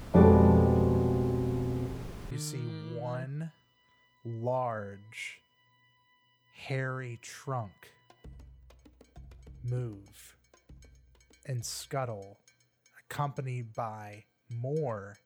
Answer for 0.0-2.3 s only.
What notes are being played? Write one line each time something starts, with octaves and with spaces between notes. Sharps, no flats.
F2 B2 G3 G#3 F#4 D5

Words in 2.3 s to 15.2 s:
you see one large, hairy trunk move and scuttle, accompanied by more